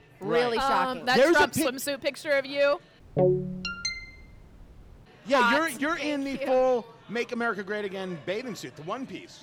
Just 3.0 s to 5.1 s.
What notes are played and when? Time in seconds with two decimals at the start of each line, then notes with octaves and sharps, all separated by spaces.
3.17 D3 F#3
3.65 F6
3.85 C7